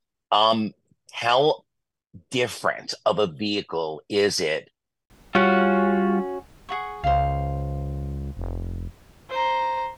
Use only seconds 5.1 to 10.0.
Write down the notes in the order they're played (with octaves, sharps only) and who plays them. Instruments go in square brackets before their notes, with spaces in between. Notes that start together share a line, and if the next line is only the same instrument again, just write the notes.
[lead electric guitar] G3 [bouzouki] C#4 F#4 [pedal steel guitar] F4 F#5
[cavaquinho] G#4 F#5 C#6
[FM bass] C#2 [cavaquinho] C5 F5
[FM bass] F1
[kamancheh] C5 A#5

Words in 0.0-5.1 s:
um how different of a vehicle is it